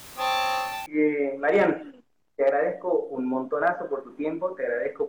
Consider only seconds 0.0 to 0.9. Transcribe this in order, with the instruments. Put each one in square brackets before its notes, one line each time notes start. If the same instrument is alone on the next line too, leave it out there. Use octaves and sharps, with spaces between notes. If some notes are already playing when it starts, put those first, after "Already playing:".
[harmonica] C4 C#5 D#6 [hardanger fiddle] G5 A5